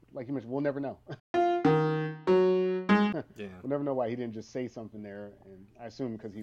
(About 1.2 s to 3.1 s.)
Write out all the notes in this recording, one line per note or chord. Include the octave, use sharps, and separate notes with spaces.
F4
D#3
F#3
G#3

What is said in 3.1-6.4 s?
Yeah. we'll never know why he didn't just say something there, and I assume because he